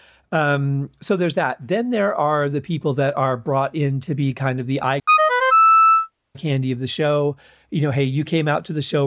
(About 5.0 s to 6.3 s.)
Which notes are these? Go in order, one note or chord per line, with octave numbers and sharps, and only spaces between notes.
D#6
D#5
B4
C5
E6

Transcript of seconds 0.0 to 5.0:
Um, so there's that. Then there are the people that are brought in to be kind of the eye